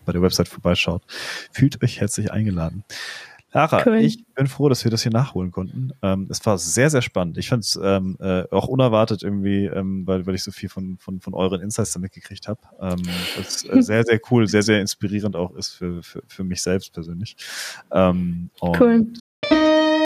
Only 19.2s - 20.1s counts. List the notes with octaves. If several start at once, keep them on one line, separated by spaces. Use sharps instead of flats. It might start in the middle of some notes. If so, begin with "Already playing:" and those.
D5
D#4 D#5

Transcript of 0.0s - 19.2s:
bei der Website vorbeischaut, fühlt euch herzlich eingeladen. Lara, cool. ich bin froh, dass wir das hier nachholen konnten. Ähm, es war sehr, sehr spannend. Ich fand es ähm, äh, auch unerwartet irgendwie, ähm, weil, weil ich so viel von, von, von euren Insights damit gekriegt habe. Ähm, was äh, sehr, sehr cool, sehr, sehr inspirierend auch ist für, für, für mich selbst persönlich. Ähm, und cool.